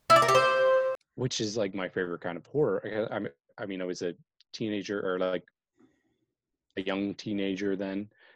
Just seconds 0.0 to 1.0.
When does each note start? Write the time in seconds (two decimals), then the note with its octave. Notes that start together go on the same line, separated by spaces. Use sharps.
0.10 E4
0.16 D5
0.22 A#4
0.28 G4
0.35 C5